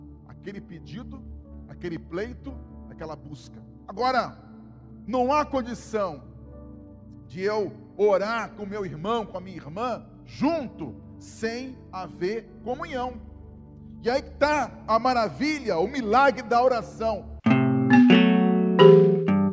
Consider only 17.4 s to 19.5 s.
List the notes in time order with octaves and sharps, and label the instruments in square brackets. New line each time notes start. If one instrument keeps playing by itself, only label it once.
[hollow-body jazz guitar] A2 C3
[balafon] B3 G#5
[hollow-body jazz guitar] F#3 A3 F#4
[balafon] E3 G4 G#4
[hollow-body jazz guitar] G2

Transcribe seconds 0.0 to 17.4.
aquele pedido, aquele pleito, aquela busca. Agora, não há condição de eu orar com meu irmão, com a minha irmã, junto, sem haver comunhão. E aí está a maravilha, o milagre da oração.